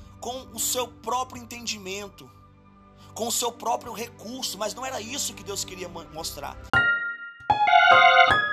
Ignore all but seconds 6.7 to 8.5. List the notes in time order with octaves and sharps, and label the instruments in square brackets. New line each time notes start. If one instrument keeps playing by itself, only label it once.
[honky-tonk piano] F6 A#6
G#5
[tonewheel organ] F5 F#5
[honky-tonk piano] C5 D#6 F6
D#6 G#6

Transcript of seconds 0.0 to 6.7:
com o seu próprio entendimento com o seu próprio recurso, mas não era isso que Deus queria mostrar.